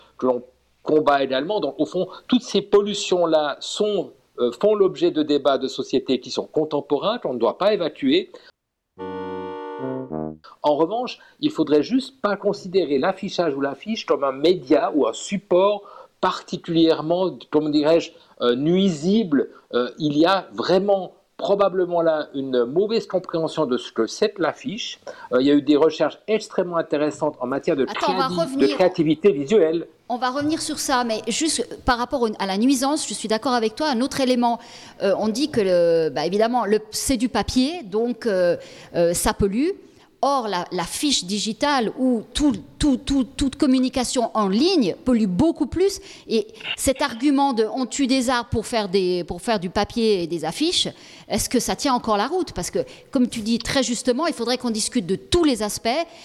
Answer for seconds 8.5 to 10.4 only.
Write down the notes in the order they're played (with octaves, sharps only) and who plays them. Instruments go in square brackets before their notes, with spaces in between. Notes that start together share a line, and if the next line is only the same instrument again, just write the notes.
[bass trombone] F#2 [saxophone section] D4 F#4 A#4
[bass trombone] C3
D#2